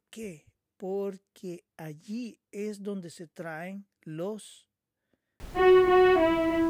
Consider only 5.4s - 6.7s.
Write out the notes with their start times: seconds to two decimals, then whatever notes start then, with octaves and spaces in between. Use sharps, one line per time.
5.57 F#4
5.89 F#4
6.21 E4